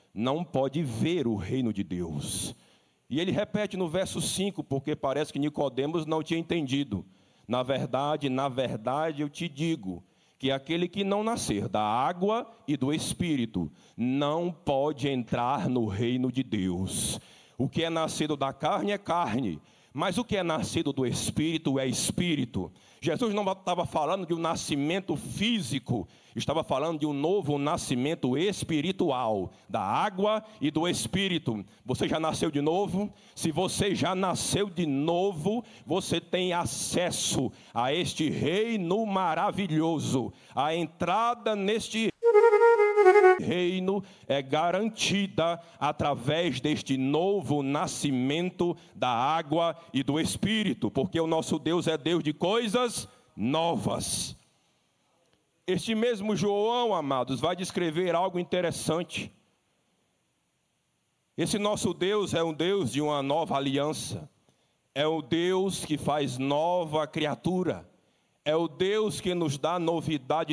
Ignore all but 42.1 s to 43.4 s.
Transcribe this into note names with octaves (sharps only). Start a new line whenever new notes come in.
A#4
G#4
A#4
G#4
A#4
G#4
G#4
F#4
G#4
F#4